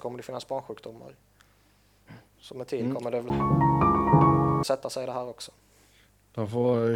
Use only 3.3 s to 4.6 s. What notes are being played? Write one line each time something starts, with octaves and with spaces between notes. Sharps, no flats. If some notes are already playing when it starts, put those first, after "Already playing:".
Already playing: C#2 A5
C#6
C#3 E3
A#5
C#2 D6
C#6
A#5
C#3 E3
C#6